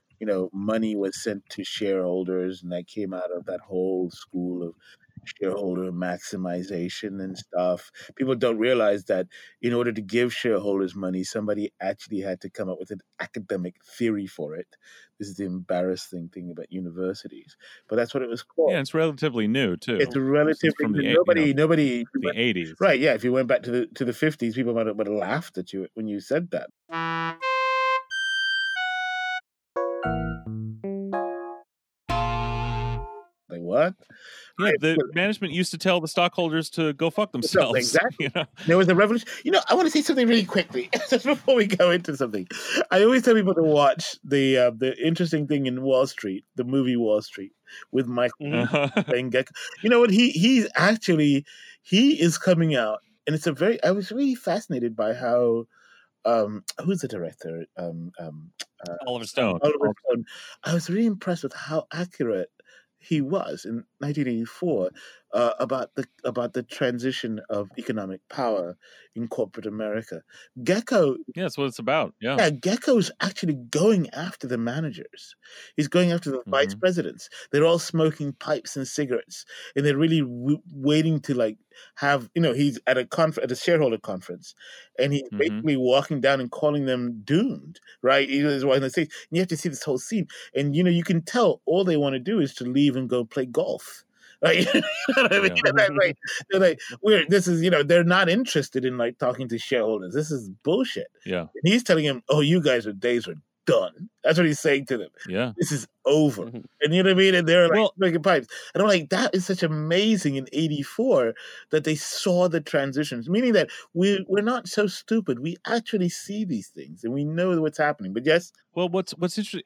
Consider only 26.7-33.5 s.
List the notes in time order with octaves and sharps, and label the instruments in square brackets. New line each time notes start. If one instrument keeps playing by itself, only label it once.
[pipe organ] E3
C5
G6
F#5
[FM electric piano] F4 B4 C#5
A1 E3 A#3 E5 F#5 F6
A2
G3
F4 C#5 D#5 G#5
[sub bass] F1 [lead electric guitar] A#2 [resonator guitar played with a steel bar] F4 [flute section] G#4 A5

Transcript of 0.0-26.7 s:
you know, money was sent to shareholders and that came out of that whole school of shareholder maximization and stuff. People don't realize that in order to give shareholders money, somebody actually had to come up with an academic theory for it. This is the embarrassing thing about universities, but that's what it was called. yeah it's relatively new too it's relatively from the nobody, you nobody. the 80s Right, yeah. If you went back to the to the fifties, people might have, would have laughed at you when you said that.